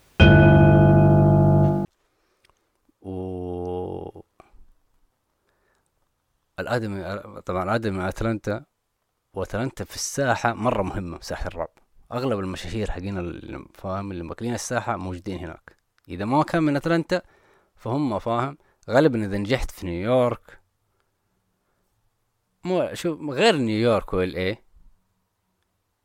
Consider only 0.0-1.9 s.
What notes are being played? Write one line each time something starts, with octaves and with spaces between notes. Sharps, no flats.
G1 A2 F#6 D#7 G7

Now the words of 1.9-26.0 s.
و الآدمي طبعا الآدمي أتلانتا وأتلانتا في الساحة مرة مهمة ساحة الراب. أغلب المشاهير حقين فاهم اللي ماكلين الساحة موجودين هناك. إذا ما كان من أتلانتا فهم فاهم؟ غالبا إذا نجحت في نيويورك. مو شوف غير نيويورك وإل إيه.